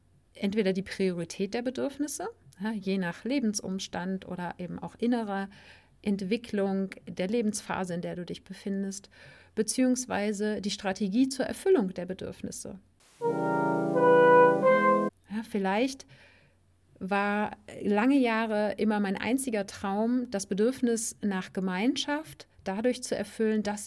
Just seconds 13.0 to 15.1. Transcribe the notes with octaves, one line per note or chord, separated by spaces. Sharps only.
C#3 E3 G3 A#4
B4
E3 G#3 B3 C5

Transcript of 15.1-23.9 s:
Ja, vielleicht war lange Jahre immer mein einziger Traum, das Bedürfnis nach Gemeinschaft dadurch zu erfüllen, dass